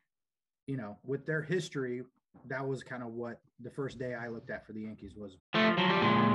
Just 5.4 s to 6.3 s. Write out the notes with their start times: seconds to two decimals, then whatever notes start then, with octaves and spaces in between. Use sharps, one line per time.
5.54 F3 A3
5.78 F3 F#3
5.90 G3
6.02 A#2 G#3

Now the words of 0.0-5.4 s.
you know with their history that was kind of what the first day I looked at for the Yankees was